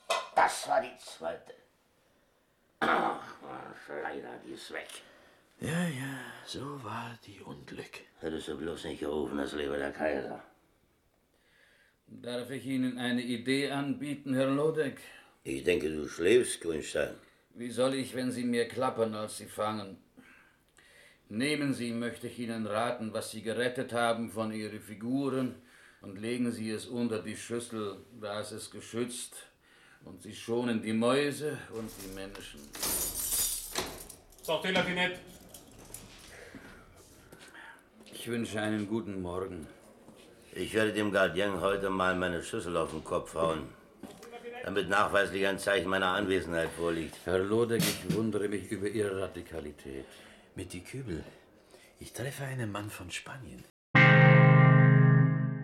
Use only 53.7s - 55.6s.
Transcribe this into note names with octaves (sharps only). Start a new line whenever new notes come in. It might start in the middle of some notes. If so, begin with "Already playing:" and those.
C3 D#3 G#3 C4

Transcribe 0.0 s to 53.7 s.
Das war die zweite. Ach, leider, die ist weg. Ja, ja, so war die Unglück. Hättest du bloß nicht gerufen, das lebe der Kaiser. Darf ich Ihnen eine Idee anbieten, Herr Lodek? Ich denke, du schläfst, Grünstein. Wie soll ich, wenn Sie mir klappern, als Sie fangen? Nehmen Sie, möchte ich Ihnen raten, was Sie gerettet haben von Ihren Figuren und legen Sie es unter die Schüssel, da ist es geschützt und Sie schonen die Mäuse und die Menschen. Sortez la finette. Ich wünsche einen guten Morgen. Ich werde dem Gardien heute mal meine Schüssel auf den Kopf hauen, damit nachweislich ein Zeichen meiner Anwesenheit vorliegt. Herr Lodek, ich wundere mich über Ihre Radikalität. Mit die Kübel. Ich treffe einen Mann von Spanien.